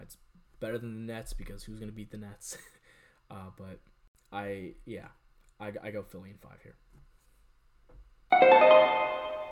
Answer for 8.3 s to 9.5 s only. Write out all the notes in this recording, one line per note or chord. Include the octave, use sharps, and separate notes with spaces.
F#5
C5
A5
D#5
C6